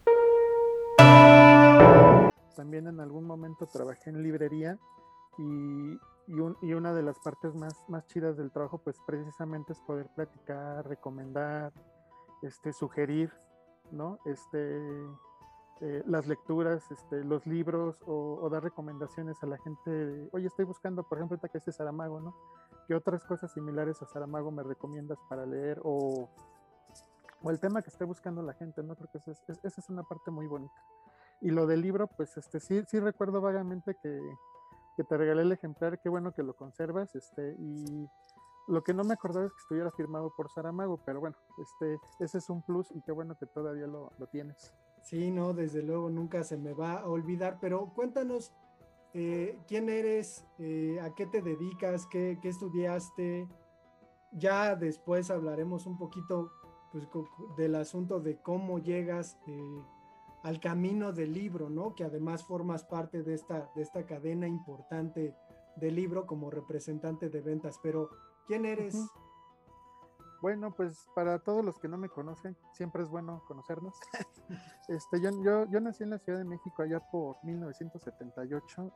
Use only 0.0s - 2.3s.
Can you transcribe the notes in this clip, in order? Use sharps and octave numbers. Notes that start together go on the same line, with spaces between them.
A#4
C3 D4 E5 B5
B1 E2 A4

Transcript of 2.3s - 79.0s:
También en algún momento trabajé en librería y, y, una de las partes más, más chidas del trabajo, pues precisamente es poder platicar, recomendar, este, sugerir, ¿no? Este, eh, las lecturas, este, los libros o, dar recomendaciones a la gente. Oye, estoy buscando, por ejemplo, que este Saramago, ¿no? ¿Qué otras cosas similares a Saramago me recomiendas para leer? O, o el tema que esté buscando la gente, ¿no? Creo que esa es, una parte muy bonita. Y lo del libro, pues este, sí, sí recuerdo vagamente que, te regalé el ejemplar, qué bueno que lo conservas, este, y lo que no me acordaba es que estuviera firmado por Saramago, pero bueno, este, ese es un plus y qué bueno que todavía lo, tienes. Sí, no, desde luego nunca se me va a olvidar, pero cuéntanos eh, quién eres, eh, a qué te dedicas, qué, estudiaste. Ya después hablaremos un poquito pues, del asunto de cómo llegas eh, al camino del libro, ¿no? Que además formas parte de esta, de esta cadena importante del libro como representante de ventas. Pero, ¿quién eres? Bueno, pues para todos los que no me conocen, siempre es bueno conocernos. este, yo, yo, yo, nací en la Ciudad de México allá por 1978.